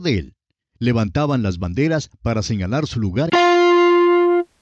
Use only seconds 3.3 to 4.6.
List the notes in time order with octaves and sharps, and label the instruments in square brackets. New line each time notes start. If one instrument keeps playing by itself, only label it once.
[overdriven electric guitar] F4 F5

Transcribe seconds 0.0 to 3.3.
de él. Levantaban las banderas para señalar su lugar